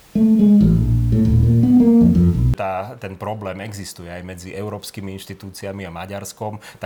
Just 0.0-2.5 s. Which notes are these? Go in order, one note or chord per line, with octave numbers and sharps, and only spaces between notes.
A3
G#3
A1
A#1
A2
D#1
A#2
B3
A#3
F2
F2
B1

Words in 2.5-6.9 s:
tá, ten problém existuje aj medzi európskymi inštitúciami a Maďarskom. Tá